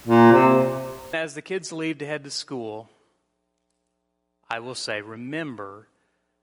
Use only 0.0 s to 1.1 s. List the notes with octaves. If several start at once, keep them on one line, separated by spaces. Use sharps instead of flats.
A#2
C3